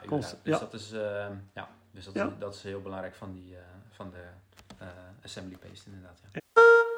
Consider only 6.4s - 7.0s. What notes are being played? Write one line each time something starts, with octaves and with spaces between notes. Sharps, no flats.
A#4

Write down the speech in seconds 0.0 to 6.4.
Dus ja. dat is, ja, dus dat, Ja. is, dat is heel belangrijk van, die, van de eh, assembly paste inderdaad. Ja.